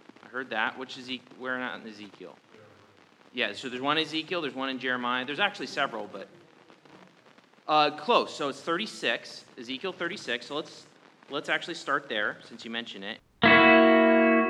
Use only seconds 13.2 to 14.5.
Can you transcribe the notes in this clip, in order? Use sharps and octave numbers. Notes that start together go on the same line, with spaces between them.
A#3 E4 F#4